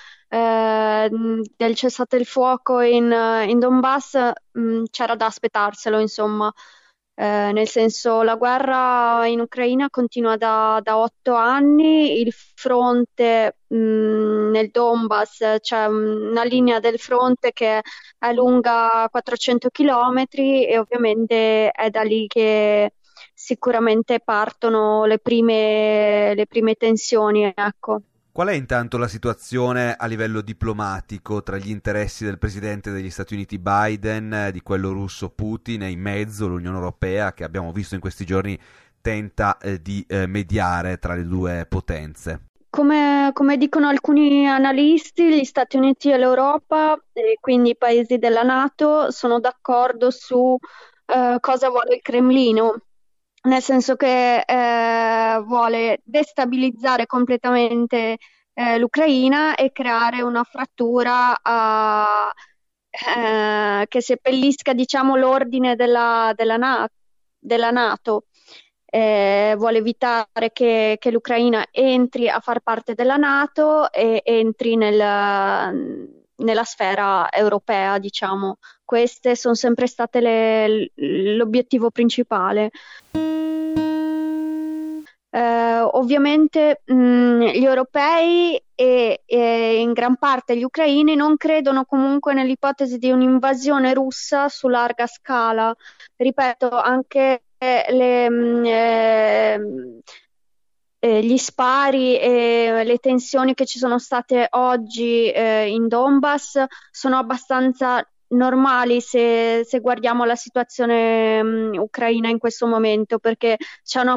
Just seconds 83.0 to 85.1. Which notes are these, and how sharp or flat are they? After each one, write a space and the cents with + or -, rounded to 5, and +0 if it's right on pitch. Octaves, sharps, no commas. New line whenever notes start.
D#4 +25
D#4 +10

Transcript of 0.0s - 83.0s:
eh, del cessate il fuoco in, in Donbass mh, c'era da aspettarselo, insomma. Eh, nel senso la guerra in Ucraina continua da, da otto anni, il fronte mh, mm, nel Donbass c'è una linea del fronte che è lunga 400 km e ovviamente è da lì che sicuramente partono le prime, le prime tensioni. Ecco. Qual è intanto la situazione a livello diplomatico tra gli interessi del presidente degli Stati Uniti Biden, di quello russo Putin e in mezzo l'Unione Europea che abbiamo visto in questi giorni tenta eh, di eh, mediare tra le due potenze? Come, come, dicono alcuni analisti, gli Stati Uniti e l'Europa, e quindi i paesi della Nato, sono d'accordo su eh, cosa vuole il Cremlino, nel senso che eh, vuole destabilizzare completamente eh, l'Ucraina e creare una frattura uh, eh, che seppellisca diciamo, l'ordine della, della, Na- della Nato. Eh, vuole evitare che, che, l'Ucraina entri a far parte della Nato e entri nel, nella sfera europea, diciamo. Queste sono sempre state le, l'obiettivo principale.